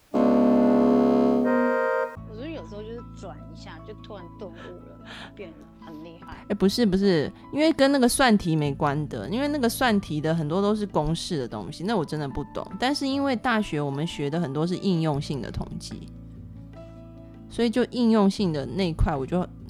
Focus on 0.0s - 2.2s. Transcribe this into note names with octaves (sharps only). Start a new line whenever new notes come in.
C#2 G#3 B3 D4
A#4 C5 D#5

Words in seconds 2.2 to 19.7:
我觉得有时候就是转一下，就突然顿悟了，变很厉害。哎，不是不是，因为跟那个算题没关的，因为那个算题的很多都是公式的东西，那我真的不懂。但是因为大学我们学的很多是应用性的统计。所以就应用性的那一块，我就